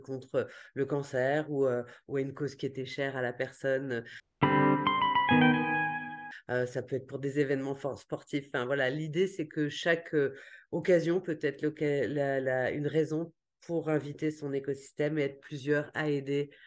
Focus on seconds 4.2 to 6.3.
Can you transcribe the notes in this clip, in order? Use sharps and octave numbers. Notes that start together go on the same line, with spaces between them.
D3 G3 C4 B5
C6
B5
B5
D#3 G3 B3 G#5
G5
G#5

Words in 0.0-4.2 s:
contre le cancer ou, ou à une cause qui était chère à la personne.